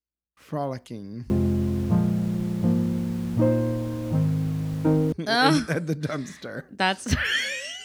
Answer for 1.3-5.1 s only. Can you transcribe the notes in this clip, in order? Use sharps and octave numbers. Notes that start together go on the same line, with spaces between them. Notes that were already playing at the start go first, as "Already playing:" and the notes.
Already playing: F2 C3 G#3 C4 F4
A#2 F3 G#3
G#2 F3 A#3
A#2 A#3 D#4 C5
G#2 D#3 C4
D#3 C4 D#4 A#4